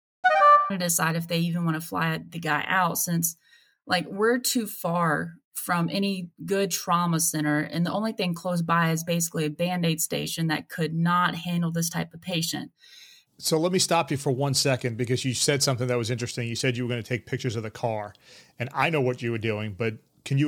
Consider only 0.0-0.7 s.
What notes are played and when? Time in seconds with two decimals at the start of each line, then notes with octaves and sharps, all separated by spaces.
0.25 F#5
0.30 D#5
0.35 G5
0.40 D5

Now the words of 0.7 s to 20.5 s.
to decide if they even want to fly the guy out since, like, we're too far from any good trauma center. And the only thing close by is basically a band aid station that could not handle this type of patient. So let me stop you for one second because you said something that was interesting. You said you were going to take pictures of the car, and I know what you were doing, but can you